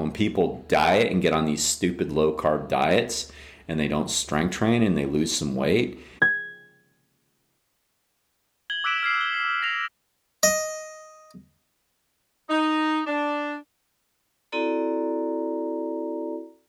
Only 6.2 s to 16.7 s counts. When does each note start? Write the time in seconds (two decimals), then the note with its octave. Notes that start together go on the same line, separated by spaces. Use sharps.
6.22 G#6
8.70 G#6 F#7 G7
8.84 D6 E6 F#6 B6 D7 E7
9.03 F6 G#6 C7
9.21 G#6 G7
9.34 C7
9.62 A#6 C7 F7
10.43 D#5
12.50 D#4
13.07 D4
14.52 C4 E4 F#4 A4 D5 A#5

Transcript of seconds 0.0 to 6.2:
When people diet and get on these stupid low carb diets and they don't strength train and they lose some weight,